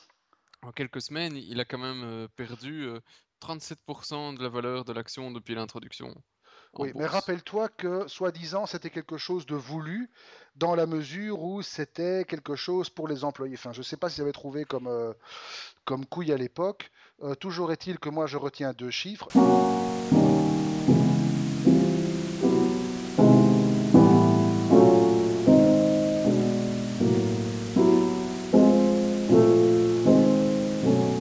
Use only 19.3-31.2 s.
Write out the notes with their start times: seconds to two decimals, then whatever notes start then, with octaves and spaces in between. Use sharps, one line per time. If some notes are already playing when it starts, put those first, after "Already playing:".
19.35 F#3 A#3 C#4 F#4
20.11 D#3 G3 A#3 C#4
20.87 C#3 E3 G#3 B3 E4
21.65 E3 G3 C4 F4
22.41 F#3 B3 E4 G4
23.18 C3 D#3 G#3 B3 E4
23.94 A2 E3 G3 B3
24.70 A#2 F#3 A3 C#4 F4
25.46 D#3 G#3 C4 D#4
26.24 B2 G#3 B3 D4
27.00 A2 F#3 A#3
27.76 F#3 B3 E4 G4
28.53 F3 G#3 C4
29.29 A#2 F3 A3
30.05 D#3 G#3 C4
30.82 B2 F#3 A3 C#4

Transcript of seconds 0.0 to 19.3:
En quelques semaines, il a quand même perdu 37% de la valeur de l'action depuis l'introduction. Oui, mais rappelle-toi que, soi-disant, c'était quelque chose de voulu, dans la mesure où c'était quelque chose pour les employés. Enfin, je ne sais pas s'ils avaient trouvé comme, euh, comme couille à l'époque. Euh, toujours est-il que moi, je retiens deux chiffres.